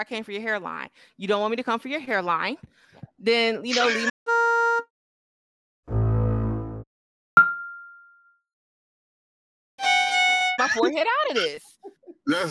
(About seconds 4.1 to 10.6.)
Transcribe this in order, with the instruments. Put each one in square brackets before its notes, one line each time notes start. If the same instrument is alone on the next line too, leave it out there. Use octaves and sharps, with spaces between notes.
[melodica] A#4
[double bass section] A1
[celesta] F6
[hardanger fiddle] F#5 G5
F#5